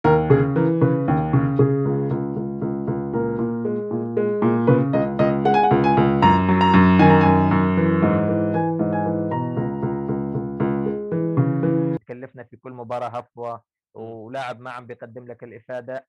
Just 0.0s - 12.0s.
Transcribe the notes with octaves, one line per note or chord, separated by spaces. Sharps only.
D#2 A#4
C#3 G#4
E3 A#4
C#3 B4
D#2
C#3
C#3 G#4
C#2
C#2
C#2
C#2
C#2
A#2 A#4
A#2
G#3
A#2
G#3
A#2
C#3 B4
C#2 D#5
C#2 D#5
G#3 F#5
G#5
F#5
C#2
G#5
C#2
F#2 A#5
F#3
A#5
F#2
D#3 G#5
A#5
F#2 G#5
F#2
E3
G#2
E3
E3 G#5
G#2
G#5
E3
B2 A#5
C#2
C#2
C#2
C#2
C#2
G#3
E3
C#3
E3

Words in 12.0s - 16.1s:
تكلفنا في كل مباراة هفوة ولاعب ما عم بيقدم لك الإفادة.